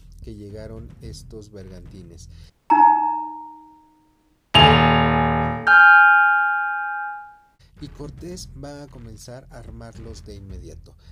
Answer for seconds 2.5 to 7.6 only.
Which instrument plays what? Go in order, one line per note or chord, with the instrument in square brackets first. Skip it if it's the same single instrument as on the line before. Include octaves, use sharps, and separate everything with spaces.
[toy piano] D#4 A#5
[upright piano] D#1 G#5 F7
[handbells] G#5 F6 G6